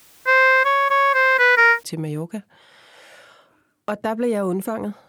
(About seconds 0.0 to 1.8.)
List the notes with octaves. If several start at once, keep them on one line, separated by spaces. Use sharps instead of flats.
C5
C#5
C#5
C5
B4
A#4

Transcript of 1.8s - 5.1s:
til Mallorca. Og der blev jeg undfanget.